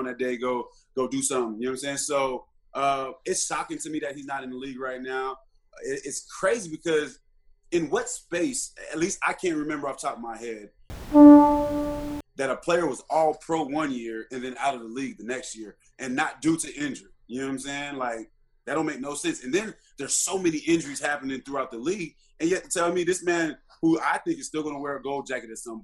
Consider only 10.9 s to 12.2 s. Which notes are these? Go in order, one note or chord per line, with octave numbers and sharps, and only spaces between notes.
D4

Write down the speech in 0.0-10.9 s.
on that day go go do something. You know what I'm saying? So uh, it's shocking to me that he's not in the league right now. It, it's crazy because in what space, at least I can't remember off top of my head,